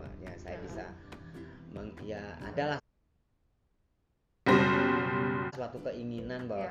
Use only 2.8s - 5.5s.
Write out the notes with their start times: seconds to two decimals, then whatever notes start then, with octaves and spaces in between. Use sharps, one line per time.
4.46 F#1 B2 G3 F#4 C5 A#6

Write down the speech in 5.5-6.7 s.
suatu keinginan bahwa